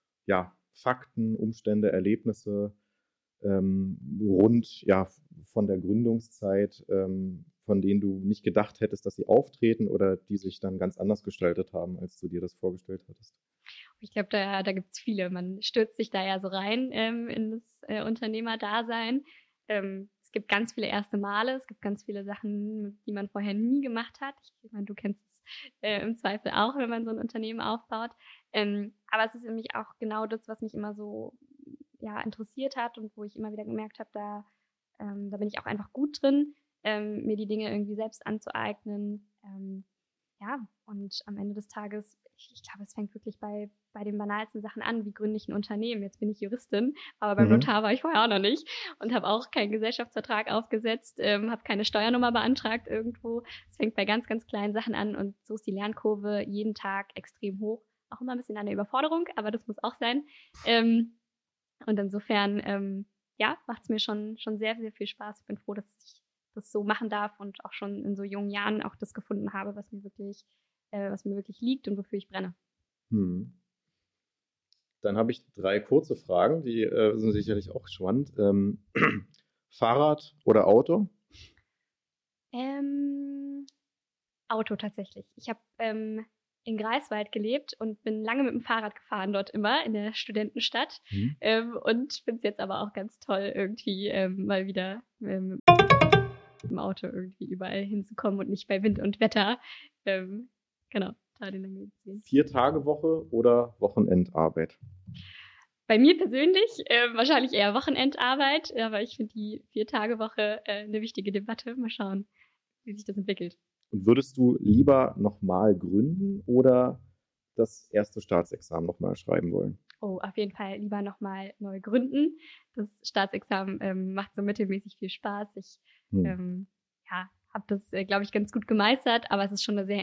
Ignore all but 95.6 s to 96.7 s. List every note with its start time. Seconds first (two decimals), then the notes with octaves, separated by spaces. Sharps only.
95.68 F4
95.79 G4
95.90 C#5
96.01 D#4
96.13 G4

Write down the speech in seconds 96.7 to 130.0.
dem Auto irgendwie überall hinzukommen und nicht bei Wind und Wetter. Ähm, genau, da den langen Weg sehen. Vier Tage Woche oder Wochenendarbeit? Bei mir persönlich äh, wahrscheinlich eher Wochenendarbeit, aber ich finde die vier Tage Woche äh, eine wichtige Debatte. Mal schauen, wie sich das entwickelt. Und würdest du lieber nochmal gründen oder das erste Staatsexamen nochmal schreiben wollen? Oh, auf jeden Fall lieber nochmal neu gründen. Das Staatsexamen ähm, macht so mittelmäßig viel Spaß. Ich hm. ähm, ja, habe das, äh, glaube ich, ganz gut gemeistert, aber es ist schon eine sehr